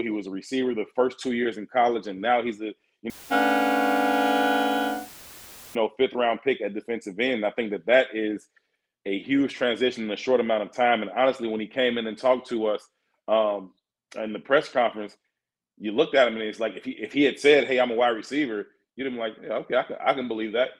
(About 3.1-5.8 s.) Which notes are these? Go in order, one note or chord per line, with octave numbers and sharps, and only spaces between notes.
A3 C#4 D4 B4 F5 F#5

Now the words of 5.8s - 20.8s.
know fifth round pick at defensive end. I think that that is a huge transition in a short amount of time. And honestly, when he came in and talked to us, um, in the press conference, you looked at him and it's like if he if he had said, "Hey, I'm a wide receiver," you'd have been like, yeah, "Okay, I can, I can believe that."